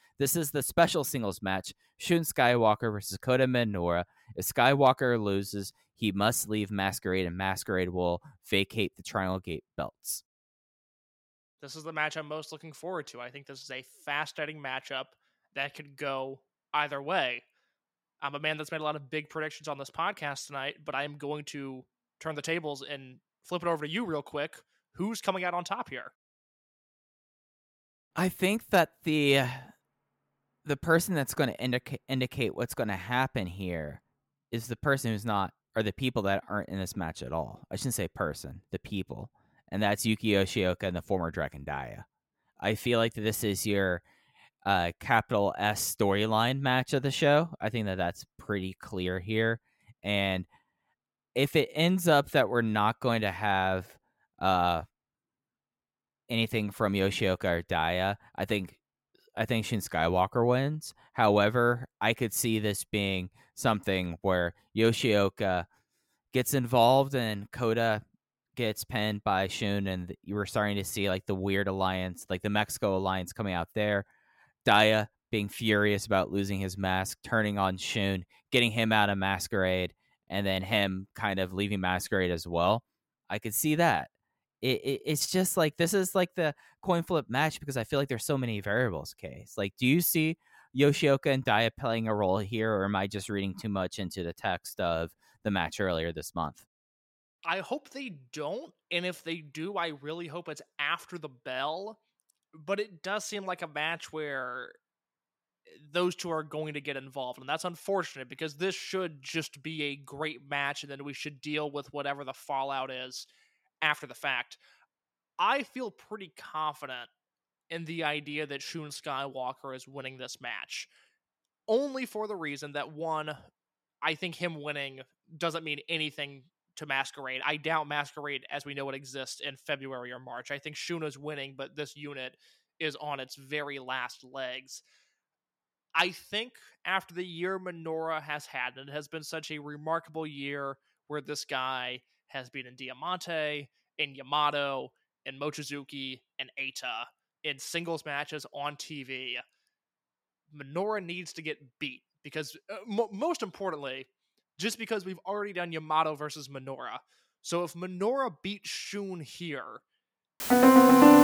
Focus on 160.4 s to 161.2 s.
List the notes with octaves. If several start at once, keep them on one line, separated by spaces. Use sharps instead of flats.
B3
C4
B3
C4
D4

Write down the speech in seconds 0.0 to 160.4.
This is the special singles match: Shun Skywalker versus Kota Minoura. If Skywalker loses, he must leave Masquerade, and Masquerade will vacate the Triangle Gate belts. This is the match I'm most looking forward to. I think this is a fascinating matchup that could go either way. I'm a man that's made a lot of big predictions on this podcast tonight, but I am going to turn the tables and flip it over to you real quick. Who's coming out on top here? I think that the the person that's going to indicate indicate what's going to happen here is the person who's not, or the people that aren't in this match at all. I shouldn't say person, the people, and that's Yuki Yoshioka and the former Dragon Dia. I feel like this is your uh, capital S storyline match of the show. I think that that's pretty clear here, and if it ends up that we're not going to have uh, anything from Yoshioka or Daya, I think I think Shun Skywalker wins. However, I could see this being something where Yoshioka gets involved and Kota gets pinned by Shun, and you were starting to see like the weird alliance, like the Mexico alliance coming out there. Dia being furious about losing his mask, turning on Shun, getting him out of Masquerade, and then him kind of leaving Masquerade as well. I could see that. It, it, it's just like this is like the coin flip match because I feel like there's so many variables. Case like, do you see Yoshioka and Dia playing a role here, or am I just reading too much into the text of the match earlier this month? I hope they don't, and if they do, I really hope it's after the bell. But it does seem like a match where eh, those two are going to get involved. And that's unfortunate because this should just be a great match and then we should deal with whatever the fallout is after the fact. I feel pretty confident in the idea that Shun Skywalker is winning this match. Only for the reason that one, I think him winning doesn't mean anything to Masquerade. I doubt Masquerade as we know it exists in February or March. I think Shuna's winning, but this unit is on its very last legs. I think after the year Minoura has had, and it has been such a remarkable year where this guy has been in Diamante, in Yamato, in Mochizuki, and Eita in singles matches on TV. Minoura needs to get beat because, uh, mo- most importantly, just because we've already done Yamato versus Minoura. So if Minoura beats Shun here,